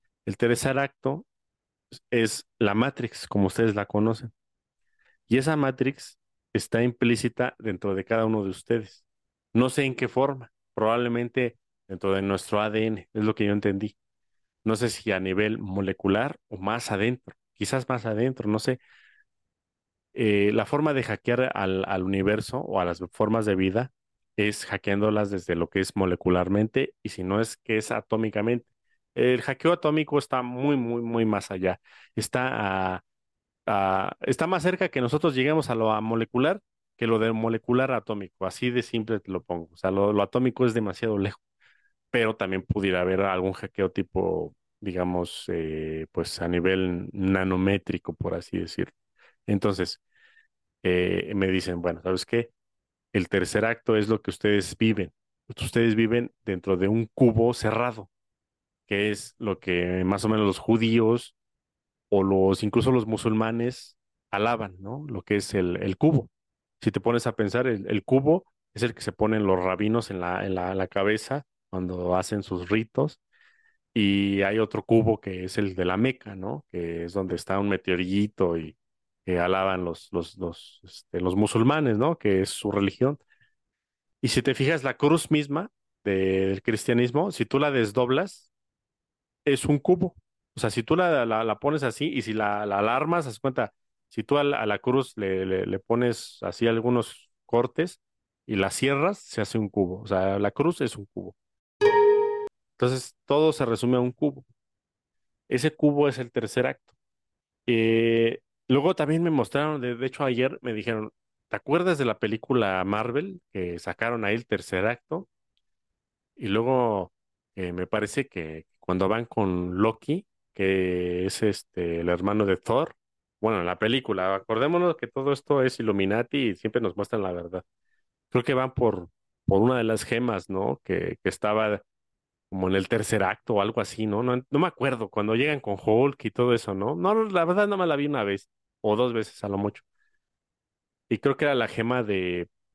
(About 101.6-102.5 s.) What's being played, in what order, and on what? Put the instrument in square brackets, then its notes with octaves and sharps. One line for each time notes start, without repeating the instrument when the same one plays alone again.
[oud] G#4 A#4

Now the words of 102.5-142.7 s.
Entonces, todo se resume a un cubo. Ese cubo es el tercer acto. Eh, luego también me mostraron, de, hecho ayer me dijeron, ¿te acuerdas de la película Marvel que sacaron ahí el tercer acto? Y luego eh, me parece que cuando van con Loki, que es este el hermano de Thor, bueno, en la película, acordémonos que todo esto es Illuminati y siempre nos muestran la verdad. Creo que van por, por una de las gemas, ¿no? Que, que estaba como en el tercer acto o algo así, ¿no? ¿no? No me acuerdo, cuando llegan con Hulk y todo eso, ¿no? No, la verdad no me la vi una vez o dos veces a lo mucho. Y creo que era la gema de,